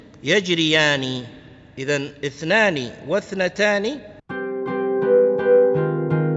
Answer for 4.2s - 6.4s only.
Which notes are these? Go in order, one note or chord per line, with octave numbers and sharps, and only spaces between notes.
G3 C4 G4 C5
G3 C4 G4 C5
G#3 C4 G4 B4
G#3 C4 G4 B4
D#3 G#3 C4 F4
D#3 G#3 C4 F4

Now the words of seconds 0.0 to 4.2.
يجريان. اذا اثنان واثنتان